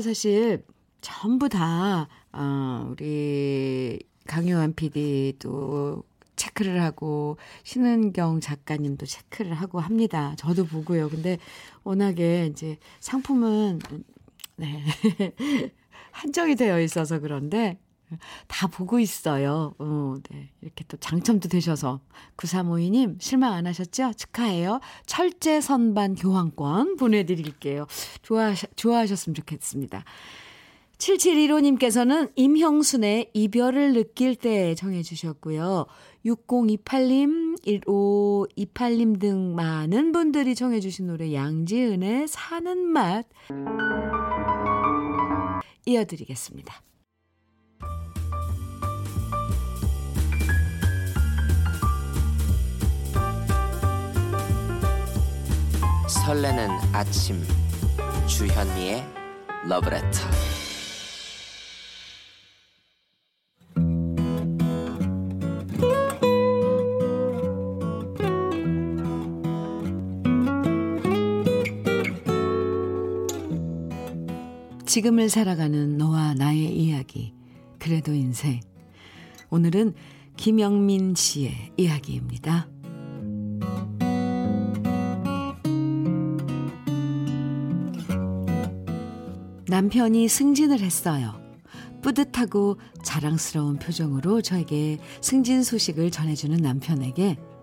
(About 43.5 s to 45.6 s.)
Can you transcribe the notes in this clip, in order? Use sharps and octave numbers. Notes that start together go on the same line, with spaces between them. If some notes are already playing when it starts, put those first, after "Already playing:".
Already playing: C#3
A3
F#6
C#2
G#3 D6
B5
G#2
B5
G#2
C#6
D3 D6
F#2
C#6
B5
F#2